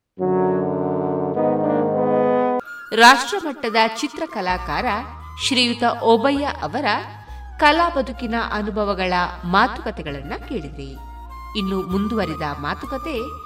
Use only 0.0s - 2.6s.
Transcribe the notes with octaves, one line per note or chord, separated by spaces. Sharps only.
F#2 D3 F#3
G#2 D#3 B3 D#4
A#3 D4
G#3 B3